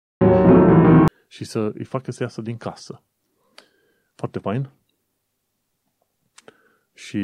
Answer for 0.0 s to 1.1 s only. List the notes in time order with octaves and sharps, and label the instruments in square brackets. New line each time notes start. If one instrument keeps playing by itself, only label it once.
[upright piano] D#2 [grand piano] F#3
[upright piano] D#3 F#3 A3 [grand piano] F3
[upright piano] D#2 [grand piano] E3
[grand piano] D#3
[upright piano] A3